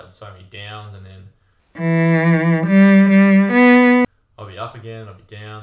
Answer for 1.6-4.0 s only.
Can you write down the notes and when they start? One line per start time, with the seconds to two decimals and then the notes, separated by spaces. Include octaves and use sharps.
1.79 E3
2.67 G3
3.10 G3
3.53 B3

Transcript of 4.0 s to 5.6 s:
I'd be up again. I'd be down.